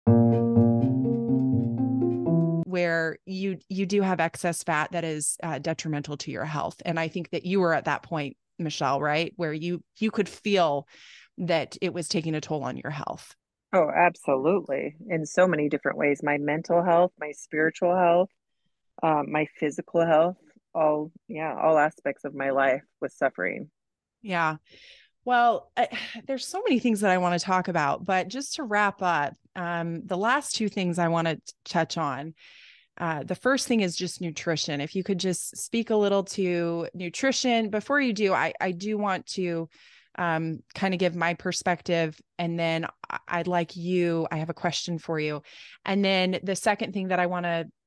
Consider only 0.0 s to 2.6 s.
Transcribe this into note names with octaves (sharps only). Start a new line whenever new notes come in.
A#2
A#3
A#2
C3
A#3
C3
A#2
C4
F4
E3